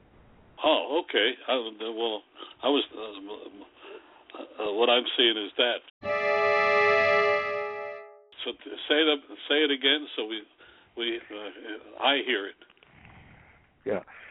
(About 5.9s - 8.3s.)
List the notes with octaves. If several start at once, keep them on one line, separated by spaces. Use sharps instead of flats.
G#4 D5 E5